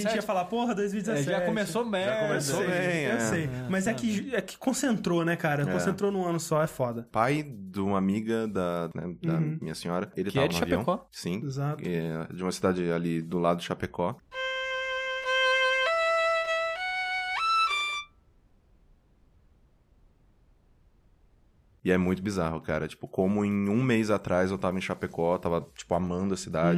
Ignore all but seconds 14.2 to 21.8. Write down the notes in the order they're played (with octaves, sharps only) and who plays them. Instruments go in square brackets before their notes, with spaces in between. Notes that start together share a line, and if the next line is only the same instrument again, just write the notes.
[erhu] C5
C5
E5
E5
F#5
E6
D6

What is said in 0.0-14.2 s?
gente ia falar, porra, 2017. é, já começou merda. Já começou Eu sei, bem, eu é. sei. Mas é que, é que concentrou, né, cara? Concentrou num ano só, é foda. Pai de uma amiga da, né, da Uhum. minha senhora. Ele Que tava é de no avião. Chapecó. Sim. Exato. É, de uma cidade ali do lado de Chapecó.